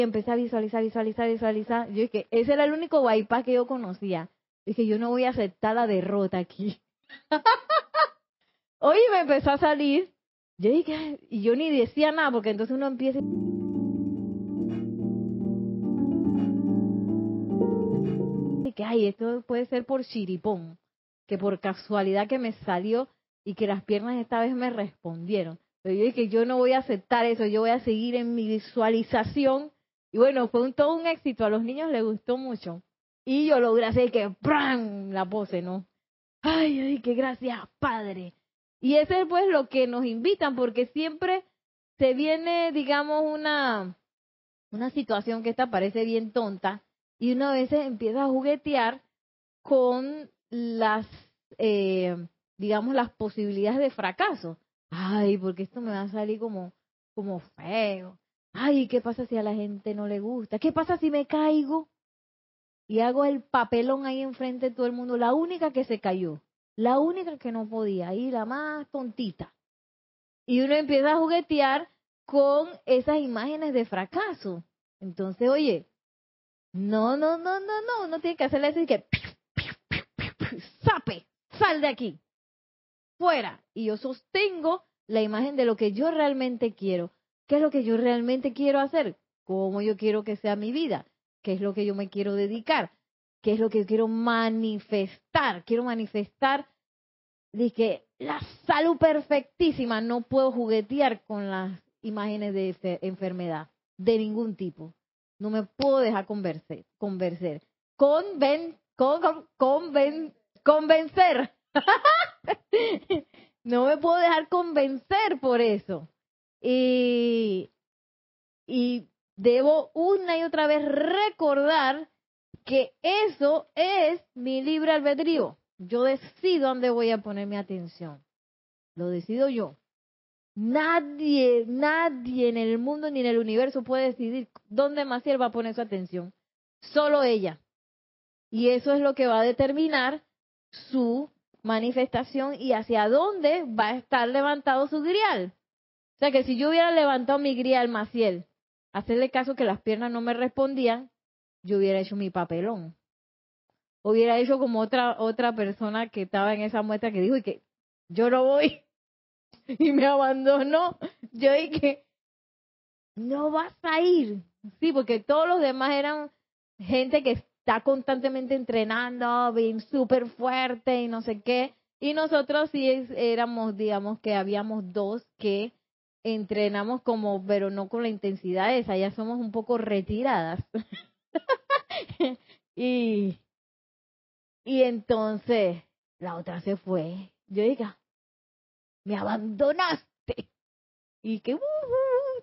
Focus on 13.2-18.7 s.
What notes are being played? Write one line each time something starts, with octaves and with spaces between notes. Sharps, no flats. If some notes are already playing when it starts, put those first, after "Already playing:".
Already playing: A2 G3 D4
A2 G3 F4
F4
D4
A2 G3 C#4
D4
A2 G3 D4
D4
A#2 G3 E4
A#2 G3 E4
A#2 G3
A#2 G3 D4
C#4
E4
A2 G3 D4
C#4
D4
A2 G3
A2 G3 E4
A2 G3 G4
A#4
A4
A4
C#3 E3 G3 G4
A4
A#4
C#3 E3 G3 D4
C#4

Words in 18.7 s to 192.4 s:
y que, ay, esto puede ser por chiripón, que por casualidad que me salió y que las piernas esta vez me respondieron. Pero yo dije, yo no voy a aceptar eso, yo voy a seguir en mi visualización. Y bueno, fue un, todo un éxito, a los niños les gustó mucho. Y yo logré hacer que, ¡pram! la pose, ¿no? Ay, ay, qué gracias, Padre. Y ese es pues lo que nos invitan, porque siempre se viene, digamos, una, una situación que esta parece bien tonta, y uno a veces empieza a juguetear con las, eh, digamos, las posibilidades de fracaso. Ay, porque esto me va a salir como, como feo. Ay, ¿qué pasa si a la gente no le gusta? ¿Qué pasa si me caigo? Y hago el papelón ahí enfrente de todo el mundo, la única que se cayó. La única que no podía, y la más tontita. Y uno empieza a juguetear con esas imágenes de fracaso. Entonces, oye, no, no, no, no, no, uno tiene que hacerle y que, sape, sal de aquí, fuera. Y yo sostengo la imagen de lo que yo realmente quiero. ¿Qué es lo que yo realmente quiero hacer? ¿Cómo yo quiero que sea mi vida? ¿Qué es lo que yo me quiero dedicar? ¿Qué es lo que quiero manifestar? Quiero manifestar dije, la salud perfectísima, no puedo juguetear con las imágenes de enfermedad de ningún tipo. No me puedo dejar convencer. convencer. Conven, con, conven, convencer. no me puedo dejar convencer por eso. Y, y debo una y otra vez recordar que eso es mi libre albedrío. Yo decido dónde voy a poner mi atención. Lo decido yo. Nadie, nadie en el mundo ni en el universo puede decidir dónde Maciel va a poner su atención. Solo ella. Y eso es lo que va a determinar su manifestación y hacia dónde va a estar levantado su grial. O sea que si yo hubiera levantado mi grial Maciel, hacerle caso que las piernas no me respondían, yo hubiera hecho mi papelón. Hubiera hecho como otra otra persona que estaba en esa muestra que dijo y que yo no voy y me abandonó. Yo dije, no vas a ir. Sí, porque todos los demás eran gente que está constantemente entrenando, bien súper fuerte y no sé qué. Y nosotros sí éramos, digamos que habíamos dos que entrenamos como, pero no con la intensidad esa, ya somos un poco retiradas. y, y entonces la otra se fue. Yo dije, me abandonaste. Y que uh, uh, uh,